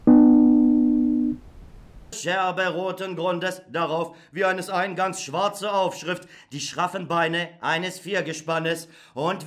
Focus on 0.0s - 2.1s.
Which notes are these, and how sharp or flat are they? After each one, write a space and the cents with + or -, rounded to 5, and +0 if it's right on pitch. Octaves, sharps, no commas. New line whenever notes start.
B3 +0 D4 +45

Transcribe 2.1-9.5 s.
Scherbe roten Grundes, darauf wie eines Eingangs schwarze Aufschrift, die schraffen Beine eines Viergespannes und